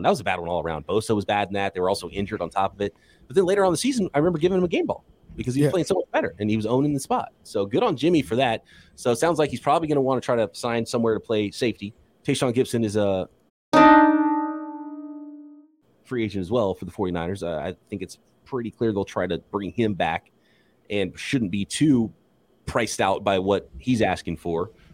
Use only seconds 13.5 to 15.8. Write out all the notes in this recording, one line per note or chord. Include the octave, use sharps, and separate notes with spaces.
D4 D#4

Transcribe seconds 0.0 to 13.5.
That was a bad one all around. Bosa was bad in that. They were also injured on top of it. But then later on the season, I remember giving him a game ball because he was Yeah. playing so much better and he was owning the spot. So good on Jimmy for that. So it sounds like he's probably going to want to try to sign somewhere to play safety. Tashaun Gipson is a